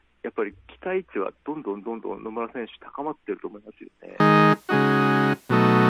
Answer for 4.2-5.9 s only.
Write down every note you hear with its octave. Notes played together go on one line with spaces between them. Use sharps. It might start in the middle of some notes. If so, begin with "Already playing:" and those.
Already playing: D#3 G#3 D#4
C#3 G#3 D#4 F#4
B2 F#3 A3 D#4